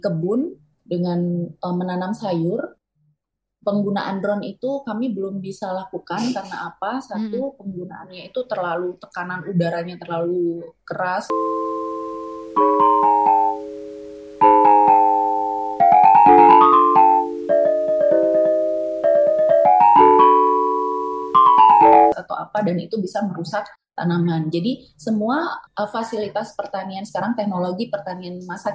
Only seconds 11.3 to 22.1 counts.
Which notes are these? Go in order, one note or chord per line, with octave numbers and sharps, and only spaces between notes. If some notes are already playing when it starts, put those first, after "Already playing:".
Already playing: E4 A4 C5 C6
D#4 G#4 C#5 B5 C#6
A#5 C6
G#5 A#5
G5 A5
D#4 G#4 C5 A5 B5
G#5 A#5
G5 A5
F5 G5
F#5 G#5
G5 A5
G#5 A#5
D4 F4 A4 F#5 G#5
G#5 A#5
A5 B5
C#6 D#6
C6 D6
G5 A5
D5 E5
D#5
D#5
D5
E4 G4 C5 D#5
D#5
D#5
D#5
D5 E5
D5
D#5
D#5
D5 E5
F#5 G#5
G#5 A#5
D4 F#4 A4 A5 B5
B5 C#6
C6 D6
B5 C#6
A5 B5
G#5 A#5
E4 A4 D5 G5 A5
F#5 G#5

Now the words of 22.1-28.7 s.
atau apa dan itu bisa merusak tanaman. Jadi semua uh, fasilitas pertanian sekarang teknologi pertanian masa